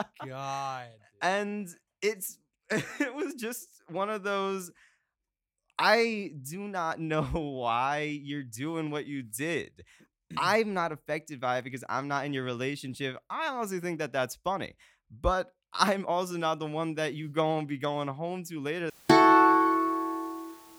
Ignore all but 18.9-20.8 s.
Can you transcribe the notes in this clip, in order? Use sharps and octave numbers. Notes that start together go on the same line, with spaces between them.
E4 F#4 A4